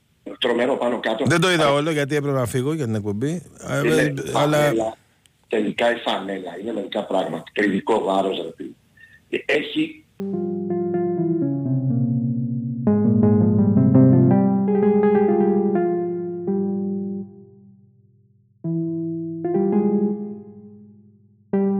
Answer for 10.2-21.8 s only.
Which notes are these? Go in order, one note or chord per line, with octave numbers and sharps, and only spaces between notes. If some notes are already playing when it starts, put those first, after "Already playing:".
Already playing: G3 G4
F3 F4
F3 F4
F3 F4
E3 E4
C#3 C#4
C3 C4
A#2 A#3
G#2 G#3
A#2 A#3
G#2 G#3
F3
G3
C3 C4
C3 C4
F3 F4
G3 G4
G#4
G4
G#3 G#4
G#4
G4
F4
G3 G4
F3 F4
G3 G4
E3 E4
F4
G3 G4
G#3 G#4
G3 G4